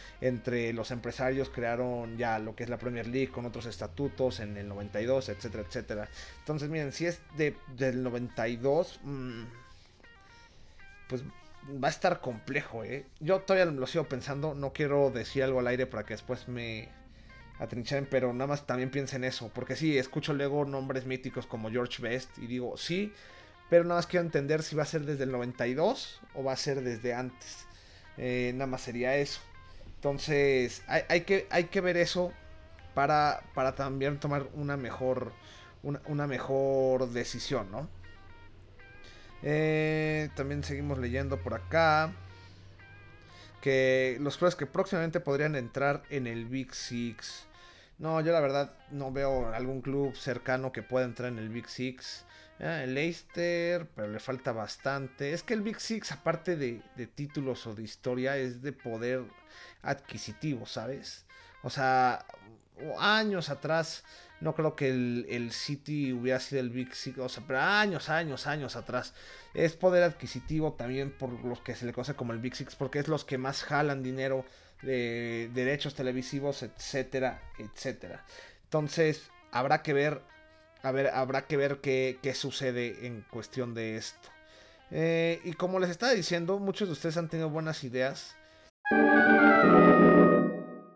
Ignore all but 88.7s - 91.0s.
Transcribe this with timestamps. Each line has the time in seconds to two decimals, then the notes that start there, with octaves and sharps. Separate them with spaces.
88.86 G#5
88.91 A3 D4 G4 G5
89.03 G#5
89.16 F#5
89.27 A3 D4 G4 G5
89.39 F5
89.51 E5
89.63 F3 G#3 B3 D4 F#4 D#5
89.99 F3 G#3 B3 D4 F#4